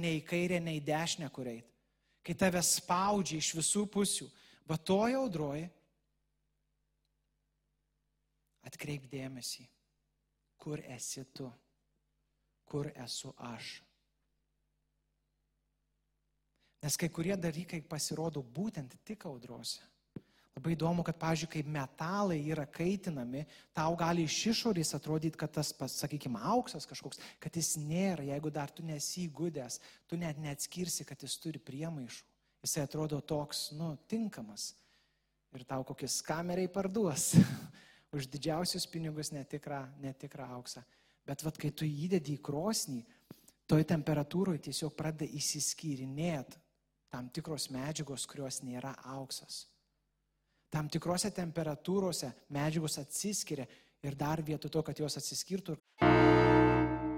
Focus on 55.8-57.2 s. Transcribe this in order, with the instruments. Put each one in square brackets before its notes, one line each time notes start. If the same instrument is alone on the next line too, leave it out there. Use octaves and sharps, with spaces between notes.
[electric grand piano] B1 F4 [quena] D#4 [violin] A4